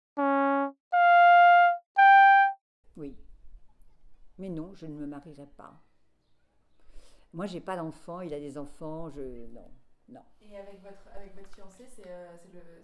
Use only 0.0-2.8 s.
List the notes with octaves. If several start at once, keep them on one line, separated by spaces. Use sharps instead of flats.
C#4
F5
G5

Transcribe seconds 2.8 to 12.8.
Oui. Mais non, je ne me marierai pas. Moi, j'ai pas d'enfant, il a des enfants, je. Non, non. Et avec votre, avec votre fiancé, euh,